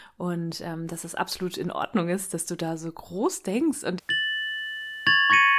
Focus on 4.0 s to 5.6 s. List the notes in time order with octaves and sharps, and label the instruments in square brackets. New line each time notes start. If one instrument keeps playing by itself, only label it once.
[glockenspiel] A6 F#7
C#6 G#6 A6 F7 F#7
C#6 G#6 A#6 C#7 D#7